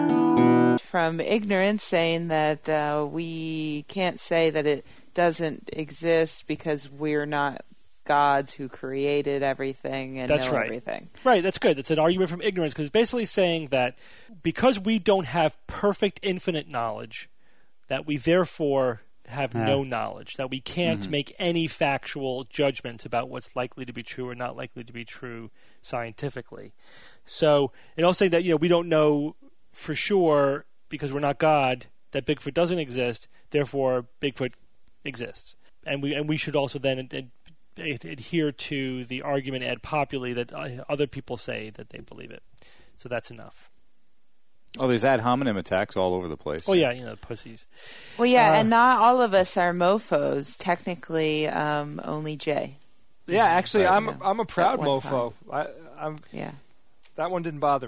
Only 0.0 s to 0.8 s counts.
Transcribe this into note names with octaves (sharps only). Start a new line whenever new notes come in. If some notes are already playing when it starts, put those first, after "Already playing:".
Already playing: E3 D4
B3
B2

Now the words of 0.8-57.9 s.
from ignorance saying that uh, we can't say that it doesn't exist because we're not gods who created everything and That's know right. everything. Right, that's good. That's an argument from ignorance because it's basically saying that because we don't have perfect infinite knowledge, that we therefore have Yeah. no knowledge, that we can't make any factual judgments about what's likely to be true or not likely to be true scientifically. So, and also saying that you know we don't know for sure because we're not God that Bigfoot doesn't exist, therefore Bigfoot exists, and we and we should also then ad- ad- ad- adhere to the argument ad populi that uh, other people say that they believe it. So that's enough. Oh, there's ad hominem attacks all over the place. Oh yeah, you know, the pussies. Well, yeah, Uh, and not all of us are mofo's. Technically, um, only Jay. Yeah, actually, I'm I'm a proud mofo. I, I'm Yeah. that one didn't bother